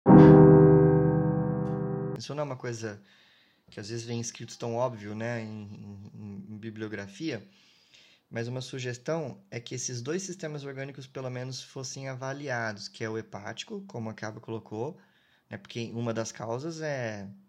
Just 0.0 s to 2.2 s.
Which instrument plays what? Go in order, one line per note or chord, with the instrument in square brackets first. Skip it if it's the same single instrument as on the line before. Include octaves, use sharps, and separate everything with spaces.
[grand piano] E2 C3 D#3 G3 C4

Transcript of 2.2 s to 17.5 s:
isso não é uma coisa que às vezes vem escrito tão óbvio, né, em, em, em bibliografia, mas uma sugestão é que esses dois sistemas orgânicos pelo menos fossem avaliados, que é o hepático, como a Cava colocou, né? porque uma das causas é,